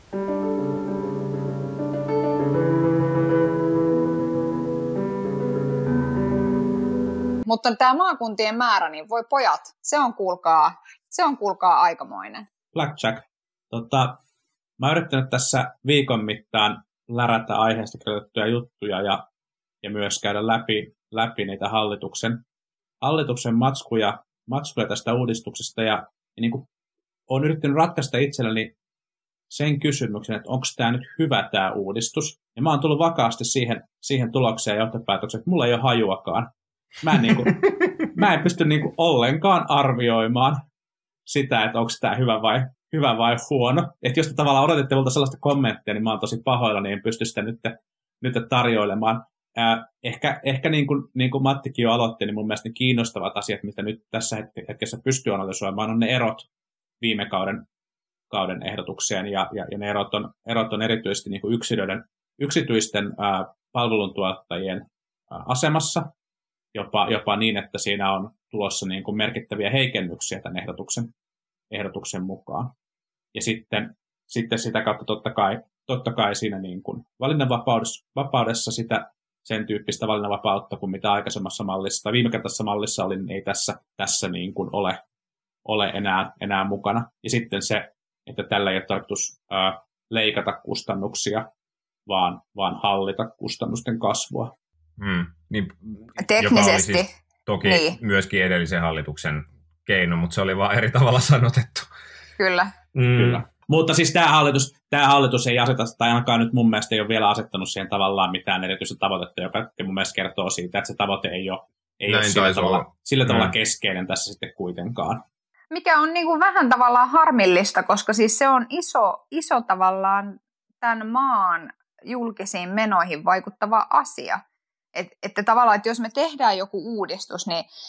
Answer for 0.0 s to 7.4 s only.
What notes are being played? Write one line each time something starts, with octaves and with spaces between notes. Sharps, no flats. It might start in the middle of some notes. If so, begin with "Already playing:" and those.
G3
D4
A4
C#3
C#3
G3
C#3
C#3
C#3
C#3
C#3
D4
D4
A4
D4
C#3
E3
E4
E3
E3
E3
E3
E3
E4
E3
B3
E3
E3
E3
B3
B3
B3
G3
B3
C#3
B3
C#3
B3
E2
E2
G3
G3
E2
E2
E2
B3
E2
B3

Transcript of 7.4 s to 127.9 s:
Mutta tämä maakuntien määrä, niin voi pojat, se on kuulkaa, se on kuulkaa aikamoinen. Blackjack. Tota, mä yrittänyt tässä viikon mittaan lärätä aiheesta kirjoitettuja juttuja ja, ja myös käydä läpi, läpi niitä hallituksen, hallituksen matskuja, matskuja tästä uudistuksesta ja, ja niin kuin olen yrittänyt ratkaista itselleni sen kysymyksen, että onko tämä nyt hyvä tämä uudistus. Ja mä oon tullut vakaasti siihen, siihen tulokseen ja johtopäätökseen, että mulla ei ole hajuakaan. Mä en, niin kuin, mä en pysty niin kuin ollenkaan arvioimaan sitä, että onko tämä hyvä vai, hyvä vai huono. Että jos te tavallaan odotitte multa sellaista kommenttia, niin mä oon tosi pahoilla, niin en pysty sitä nyt, nyt tarjoilemaan. Ää, ehkä ehkä niin, kuin, niin kuin Mattikin jo aloitti, niin mun mielestä ne kiinnostavat asiat, mitä nyt tässä hetkessä pystyy analysoimaan, on ne erot viime kauden kauden ehdotukseen, ja, ja, ja ne erot on, erot on erityisesti niin kuin yksilöiden, yksityisten ää, palveluntuottajien ää, asemassa, jopa, jopa niin, että siinä on tulossa niin kuin merkittäviä heikennyksiä tämän ehdotuksen, ehdotuksen mukaan. Ja sitten, sitten sitä kautta totta kai, totta kai siinä niin kuin valinnanvapaudessa sitä sen tyyppistä valinnanvapautta kuin mitä aikaisemmassa mallissa tai viime kertaisessa mallissa oli, niin ei tässä, tässä niin kuin ole, ole enää, enää mukana. Ja sitten se että tällä ei ole tarkoitus ää, leikata kustannuksia, vaan, vaan hallita kustannusten kasvua. Hmm. Niin, Teknisesti. Joka oli siis toki niin. myöskin edellisen hallituksen keino, mutta se oli vaan eri tavalla sanotettu. Kyllä. Mm. Kyllä. Mutta siis tämä hallitus, tämä hallitus ei aseta, tai ainakaan nyt mun mielestä ei ole vielä asettanut siihen tavallaan mitään erityistä tavoitetta, joka mun mielestä kertoo siitä, että se tavoite ei ole, ei ole sillä, tavalla, sillä tavalla mm. keskeinen tässä sitten kuitenkaan mikä on niin kuin vähän tavallaan harmillista, koska siis se on iso, iso tavallaan tämän maan julkisiin menoihin vaikuttava asia. Et, että tavallaan, että jos me tehdään joku uudistus, niin